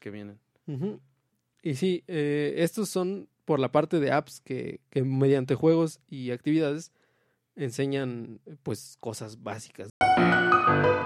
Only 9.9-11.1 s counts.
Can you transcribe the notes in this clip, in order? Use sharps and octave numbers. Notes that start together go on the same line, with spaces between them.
F#5
A#1
F#6
D#6
G1
B4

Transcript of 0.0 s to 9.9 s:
que vienen. Y sí, eh, estos son por la parte de apps que, que mediante juegos y actividades enseñan pues cosas básicas,